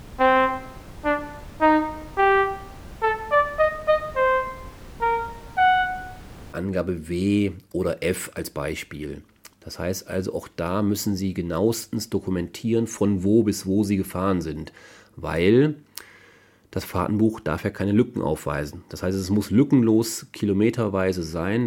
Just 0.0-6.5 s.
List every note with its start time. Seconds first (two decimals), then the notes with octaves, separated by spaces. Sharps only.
0.19 C4
1.05 D4
1.61 D#4
2.17 G4
3.02 A4
3.31 D5
3.59 D#5
3.88 D#5
4.16 C5
5.00 A#4
5.57 F#5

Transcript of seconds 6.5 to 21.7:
Angabe W oder F als Beispiel. Das heißt also, auch da müssen Sie genauestens dokumentieren, von wo bis wo Sie gefahren sind, weil das Fahrtenbuch darf ja keine Lücken aufweisen. Das heißt, es muss lückenlos kilometerweise sein.